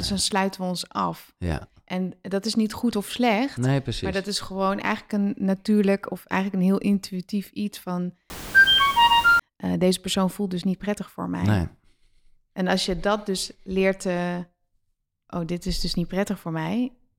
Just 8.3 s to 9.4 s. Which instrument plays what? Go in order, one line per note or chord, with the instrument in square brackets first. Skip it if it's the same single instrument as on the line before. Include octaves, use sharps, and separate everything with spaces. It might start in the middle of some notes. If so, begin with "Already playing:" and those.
[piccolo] G6
G7
C#6
A#5
A#5
F6